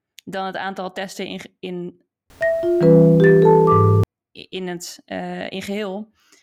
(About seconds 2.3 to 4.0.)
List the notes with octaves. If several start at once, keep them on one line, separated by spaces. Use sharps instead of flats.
E5 A#6
F4
E3 G3 C#4 B4
G4 A6
A4 A5
G#2 D6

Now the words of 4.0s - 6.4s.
in het uh, in geheel,